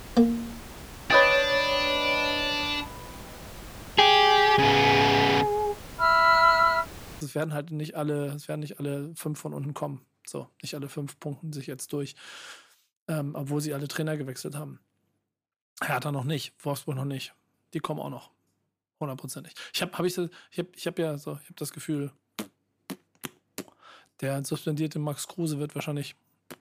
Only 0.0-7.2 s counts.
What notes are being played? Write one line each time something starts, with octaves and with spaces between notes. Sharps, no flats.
A#3
D4 B4 C#5 D#5 G5 A6
G4 G#4
C#3 B3
E5 B5 E6 F6